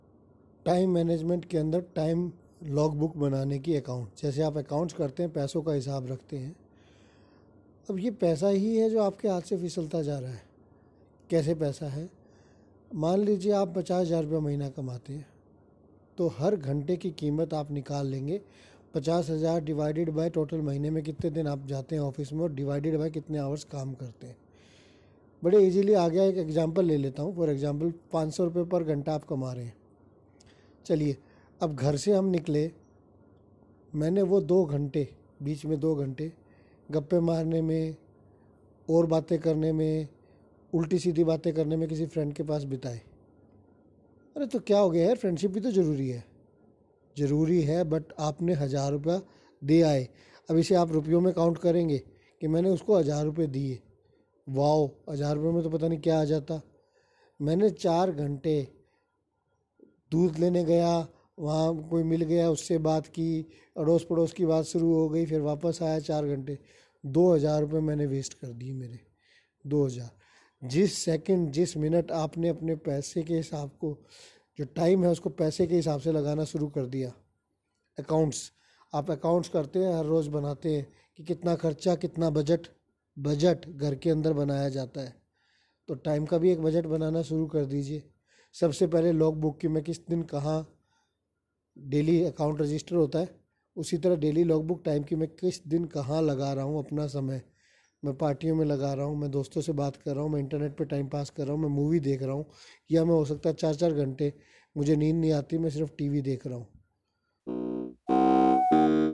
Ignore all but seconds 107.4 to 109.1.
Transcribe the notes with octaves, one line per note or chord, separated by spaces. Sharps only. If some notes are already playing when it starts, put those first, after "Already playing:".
B1
C2 F#5
D#2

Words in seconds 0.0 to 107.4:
टाइम मैनेजमेंट के अंदर टाइम लॉग बुक बनाने की अकाउंट जैसे आप अकाउंट्स करते हैं, पैसों का हिसाब रखते हैं। अब ये पैसा ही है जो आपके हाथ से फिसलता जा रहा है। कैसे पैसा है? मान लीजिए आप पचास हज़ार रुपये महीना कमाते हैं तो हर घंटे की कीमत आप निकाल लेंगे। पचास हज़ार डिवाइडेड बाय टोटल महीने में कितने दिन आप जाते हैं ऑफ़िस में और डिवाइडेड बाय कितने आवर्स काम करते हैं। बड़े इजीली आ गया एक एग्जांपल ले लेता हूँ। फॉर एग्जांपल पाँच सौ रुपये पर घंटा आप कमा रहे हैं। चलिए अब घर से हम निकले। मैंने वो दो घंटे, बीच में दो घंटे, गप्पे मारने में, और बातें करने में, उल्टी सीधी बातें करने में किसी फ्रेंड के पास बिताए। अरे तो क्या हो गया यार फ्रेंडशिप भी तो ज़रूरी है। ज़रूरी है बट आपने हज़ार रुपया दे आए। अब इसे आप रुपयों में काउंट करेंगे कि मैंने उसको हज़ार रुपये दिए। वाओ हज़ार रुपये में तो पता नहीं क्या आ जाता। मैंने चार घंटे दूध लेने गया वहाँ कोई मिल गया, उससे बात की अड़ोस पड़ोस की बात शुरू हो गई, फिर वापस आया चार घंटे। दो हज़ार रुपये मैंने वेस्ट कर दिए मेरे। दो हज़ार। जिस सेकंड जिस मिनट आपने अपने पैसे के हिसाब को, जो टाइम है उसको पैसे के हिसाब से लगाना शुरू कर दिया। अकाउंट्स आप अकाउंट्स करते हैं, हर रोज़ बनाते हैं कि कितना खर्चा, कितना बजट बजट घर के अंदर बनाया जाता है। तो टाइम का भी एक बजट बनाना शुरू कर दीजिए। सबसे पहले लॉग बुक की मैं किस दिन, कहाँ डेली अकाउंट रजिस्टर होता है। उसी तरह डेली लॉग बुक टाइम की मैं किस दिन कहाँ लगा रहा हूँ, अपना समय। मैं पार्टियों में लगा रहा हूँ, मैं दोस्तों से बात कर रहा हूँ, मैं इंटरनेट पे टाइम पास कर रहा हूँ, मैं मूवी देख रहा हूँ, या मैं हो सकता है चार चार घंटे मुझे नींद नहीं आती, मैं सिर्फ़ टीवी देख रहा हूँ।